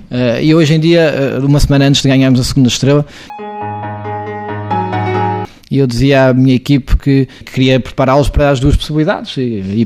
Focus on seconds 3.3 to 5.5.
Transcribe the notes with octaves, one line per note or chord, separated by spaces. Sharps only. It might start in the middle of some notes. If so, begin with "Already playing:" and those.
Already playing: G#5
G#3
G#2
G#2
G#3
G#3
G#2
F#3 G#5
G#2 F#5
F#4
F#3 G#4